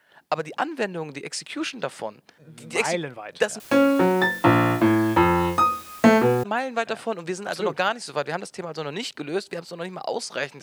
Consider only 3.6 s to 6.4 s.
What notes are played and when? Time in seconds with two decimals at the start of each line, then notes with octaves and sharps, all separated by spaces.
3.71 C#4
3.99 F#3
4.22 A6
4.44 A#1
4.81 A2
5.16 F2
5.58 D#6
6.04 A3
6.21 B2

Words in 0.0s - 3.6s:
Aber die Anwendung, die Execution davon, die, die Meilenweit, das ja.